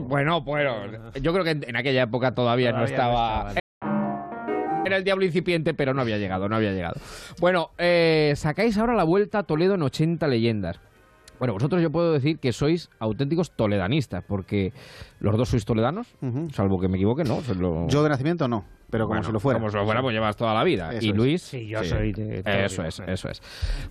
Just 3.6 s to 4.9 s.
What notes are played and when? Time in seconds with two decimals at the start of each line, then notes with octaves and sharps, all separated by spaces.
3.82 C#2 D#3 D4
4.04 F4
4.32 A#3
4.48 D#4 F#4 G#4 B4
4.66 E3 A#3 G5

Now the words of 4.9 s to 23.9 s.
Era el diablo incipiente, pero no había llegado, no había llegado. Bueno, eh, sacáis ahora la vuelta a Toledo en 80 leyendas. Bueno, vosotros yo puedo decir que sois auténticos toledanistas, porque los dos sois toledanos, salvo que me equivoque, ¿no? Lo- Yo de nacimiento no, pero como Bueno, si lo fuera. Como si lo fuera, pues llevas toda la vida. Eso y es. Luis. Sí, yo soy de Eso es, eso es.